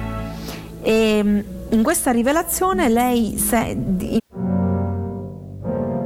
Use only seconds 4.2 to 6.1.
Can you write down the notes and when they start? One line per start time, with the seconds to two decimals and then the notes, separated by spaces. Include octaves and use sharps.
4.34 F#2 C3 F#3 G3 A#3
5.07 G1
5.62 E2 C#3 F3 G3 A3 A#3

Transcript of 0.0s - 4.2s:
E ehm, in questa rivelazione lei se,